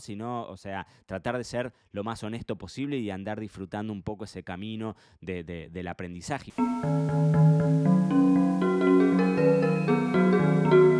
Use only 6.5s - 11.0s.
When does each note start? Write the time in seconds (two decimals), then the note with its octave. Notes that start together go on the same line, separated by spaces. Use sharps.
6.58 B3
6.83 D#3
7.09 D#3
7.34 D#3
7.60 D#3
7.85 F#3
8.11 C#4
8.36 F#3
8.61 C#4 F#4
8.81 F#4
8.87 C#4
9.00 G#4
9.12 F#3
9.19 A#4
9.37 D#3 B4
9.63 F#3 A#4
9.88 B3 G#4
10.14 F#3 F#4
10.33 G#4
10.39 D#3
10.65 B3
10.71 F#4